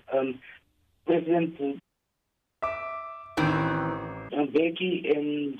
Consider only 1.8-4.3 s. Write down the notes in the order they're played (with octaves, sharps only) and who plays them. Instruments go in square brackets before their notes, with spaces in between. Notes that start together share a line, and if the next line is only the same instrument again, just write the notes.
[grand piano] E5 D6
[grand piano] A1 [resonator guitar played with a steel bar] D#3 E3 C4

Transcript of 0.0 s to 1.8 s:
Um president